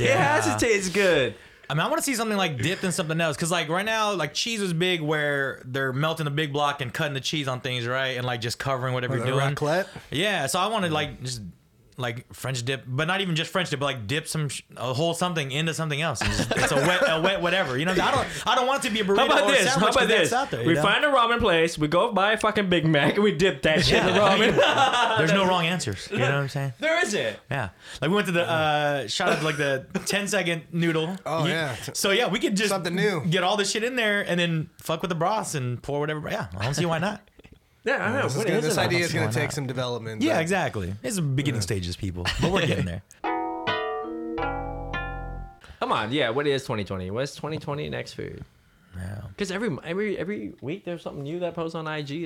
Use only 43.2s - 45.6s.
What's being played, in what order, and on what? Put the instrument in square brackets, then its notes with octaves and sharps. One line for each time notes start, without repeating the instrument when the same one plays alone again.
[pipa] B3 F#4 G#4 [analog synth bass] E4 [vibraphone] A#5
[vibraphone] A4 F#5 D6 [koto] B4 D#5 F5
[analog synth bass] A#3 [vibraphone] E4 A#4
[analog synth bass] F1 [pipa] E3 C#4 [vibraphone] G5
[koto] F4